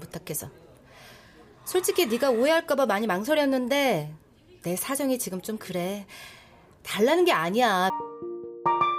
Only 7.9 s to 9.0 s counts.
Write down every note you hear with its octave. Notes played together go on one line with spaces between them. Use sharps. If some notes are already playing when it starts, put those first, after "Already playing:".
Already playing: D4 A#5 D6
A#4
F4
A#4
F4 A#5 D6
D6